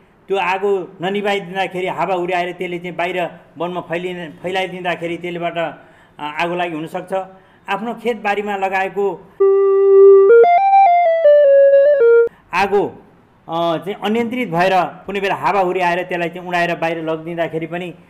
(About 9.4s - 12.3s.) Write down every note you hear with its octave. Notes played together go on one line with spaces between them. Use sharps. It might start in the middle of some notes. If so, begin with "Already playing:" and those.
Already playing: G4
A#4
F5
G5
G5
F5
E5
D5
C#5
C#5
D5
C#5
A#4